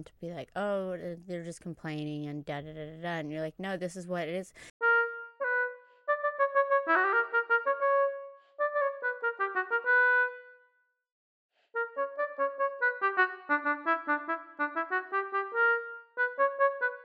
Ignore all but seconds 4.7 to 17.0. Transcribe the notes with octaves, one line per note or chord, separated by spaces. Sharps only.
A#4
C#5
B4
D5
D5
C#5
C#5
C#5
E4
F#4
G4
A#4
A#4
A#4
C#5
C#5
D5
D5
C#5
B4
A#4
G4
F#4
A#4
B4
A#4
C#5
D5
C#5
C#5
B4
G4
F#4
D4
D4
E4
D4
E4
D4
E4
F#4
G4
G4
A#4
B4
C#5
C#5
B4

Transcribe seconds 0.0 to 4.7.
to be like, "Oh, they're just complaining and da da da da." da. And you're like, "No, this is what it is."